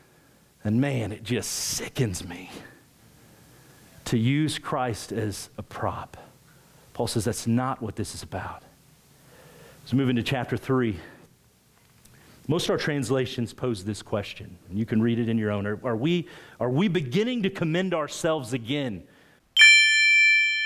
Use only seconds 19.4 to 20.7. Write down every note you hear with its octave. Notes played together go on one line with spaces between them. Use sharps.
A6 D7 G7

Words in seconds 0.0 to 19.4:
And man, it just sickens me to use Christ as a prop. Paul says that's not what this is about. Let's move into chapter 3. Most of our translations pose this question, and you can read it in your own. Are, are, we, are we beginning to commend ourselves again?